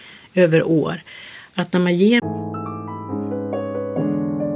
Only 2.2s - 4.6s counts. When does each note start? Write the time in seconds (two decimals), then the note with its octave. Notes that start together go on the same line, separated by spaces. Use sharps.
2.22 G#2 E3 A3 G#5
2.54 E6
2.66 D6
2.88 B5
3.09 G#2 G#3 C#4
3.31 B4
3.53 C#5
3.75 B4
3.96 E2 D3 G#3 D4 C#5
4.40 D5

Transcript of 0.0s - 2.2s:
över år. Att när man ger